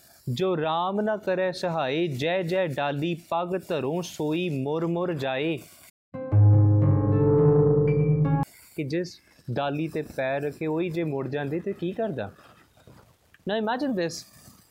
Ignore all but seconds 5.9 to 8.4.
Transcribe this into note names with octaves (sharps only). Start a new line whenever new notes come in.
C4
G#2
C3
G1
A4
D#3
D7
C#4